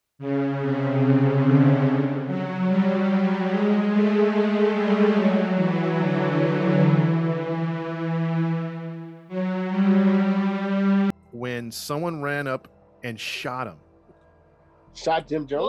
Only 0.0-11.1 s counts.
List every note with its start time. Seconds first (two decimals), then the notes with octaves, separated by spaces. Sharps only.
0.19 C#3
0.60 C3
1.02 C#3
1.43 D3
2.26 F#3
2.67 G3
3.49 G#3
3.91 A3
4.32 G#3
4.73 G3
5.15 F#3
5.56 E3
5.97 D3
6.40 D3
6.80 E3
9.28 F#3
9.70 G3
10.11 G3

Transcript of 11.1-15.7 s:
when someone ran up and shot him. Shot Jim Jones?